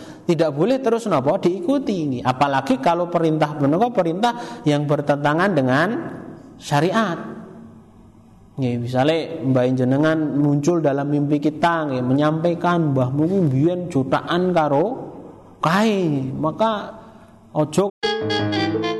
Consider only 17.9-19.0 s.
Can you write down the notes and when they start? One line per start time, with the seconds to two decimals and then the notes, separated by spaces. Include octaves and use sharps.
18.03 A3 G#4
18.21 G#2
18.30 G#4
18.39 G#2
18.52 G#4
18.56 E3 G4
18.74 A3
18.83 F4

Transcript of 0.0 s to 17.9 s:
Tidak boleh terus napa diikuti ini. Apalagi kalau perintah menika perintah yang bertentangan dengan syariat. Nggih, misalnya mbah jenengan muncul dalam mimpi kita nggih menyampaikan mbahmu biyen jutaan karo kae, maka ojo